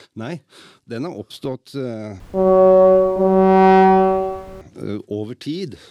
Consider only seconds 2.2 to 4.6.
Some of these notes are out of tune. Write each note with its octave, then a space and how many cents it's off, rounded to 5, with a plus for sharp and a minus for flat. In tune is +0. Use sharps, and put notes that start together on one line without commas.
F#3 +25
F#3 +45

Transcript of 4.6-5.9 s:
over tid.